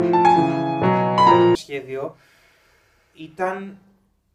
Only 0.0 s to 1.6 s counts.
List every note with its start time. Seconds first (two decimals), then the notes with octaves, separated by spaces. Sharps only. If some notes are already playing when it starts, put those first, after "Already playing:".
Already playing: A2 F3
0.13 A5
0.25 G#5
0.36 C#3 E3
0.82 B2 F#3
1.18 B5
1.27 A#2 F3 A#5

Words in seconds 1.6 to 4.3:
σχέδιο ήταν.